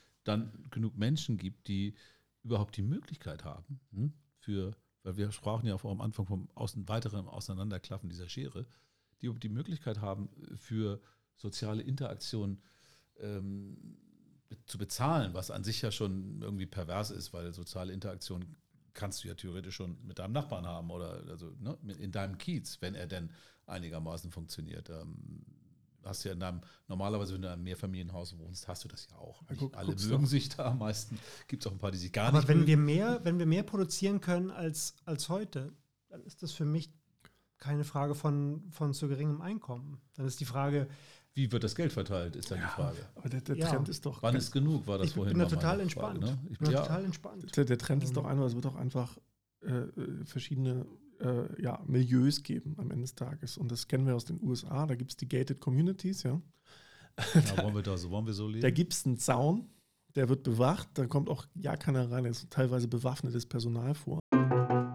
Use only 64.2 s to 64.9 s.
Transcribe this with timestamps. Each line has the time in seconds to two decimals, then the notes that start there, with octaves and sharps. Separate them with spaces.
64.32 C3 C4
64.51 B2 B3
64.70 B2 B3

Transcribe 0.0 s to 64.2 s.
dann genug Menschen gibt, die überhaupt die Möglichkeit haben, hm, für weil wir sprachen ja auch am Anfang vom außen, weiteren Auseinanderklaffen dieser Schere, die die Möglichkeit haben, für soziale Interaktion ähm, zu bezahlen, was an sich ja schon irgendwie pervers ist, weil soziale Interaktion kannst du ja theoretisch schon mit deinem Nachbarn haben oder also ne, in deinem Kiez, wenn er denn einigermaßen funktioniert. Ähm, hast ja in deinem, normalerweise, wenn du in einem Mehrfamilienhaus wohnst, hast du das ja auch. Ja, guck, alle mögen doch. sich da, am meisten gibt es auch ein paar, die sich gar Aber nicht wenn mögen. wir mehr, wenn wir mehr produzieren können als, als heute, dann ist das für mich keine Frage von, von zu geringem Einkommen. Dann ist die Frage, wie wird das Geld verteilt, ist dann ja, die Frage. Aber der, der Trend ist doch. Wann ist genug, war das ich vorhin. Bin da total entspannt. Frage, ne? Ich bin ja, total entspannt. Der, der Trend ist doch einfach, es wird auch einfach äh, verschiedene äh, ja, Milieus geben am Ende des Tages. Und das kennen wir aus den USA. Da gibt es die Gated Communities, ja. ja wollen wir da so, wollen wir so leben? Da gibt es einen Zaun, der wird bewacht, da kommt auch ja keiner rein, da ist teilweise bewaffnetes Personal vor.